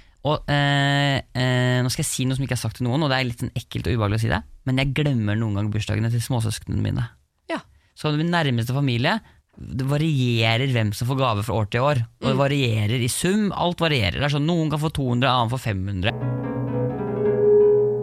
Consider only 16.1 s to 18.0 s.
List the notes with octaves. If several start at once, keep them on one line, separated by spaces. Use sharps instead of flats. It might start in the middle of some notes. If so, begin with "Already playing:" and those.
Already playing: B1 A3
B2 B3 C#4
B1
A#3 C4
B2
A3 B3
B1
B1 F#3
G3
B1 G#3
A3
B2 G#3 A#3
B1
B2 A3 B3
B1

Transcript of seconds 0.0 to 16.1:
Og eh, eh, Nå skal jeg si noe som ikke er sagt til noen, og det er litt sånn ekkelt og ubehagelig å si det, men jeg glemmer noen ganger bursdagene til småsøsknene mine. Ja. Så min nærmeste familie det varierer hvem som får gave fra år til år. Og Mm. det varierer i sum. Alt varierer. Det er sånn, Noen kan få 200, annen får 500.